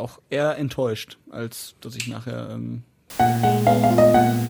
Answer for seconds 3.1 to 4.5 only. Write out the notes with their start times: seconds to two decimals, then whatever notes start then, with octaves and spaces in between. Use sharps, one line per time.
3.20 A#2 F#5
3.43 G#3 F#5
3.67 B3 F5
3.84 F5
3.91 F4
3.98 D#5
4.14 A#2 F#5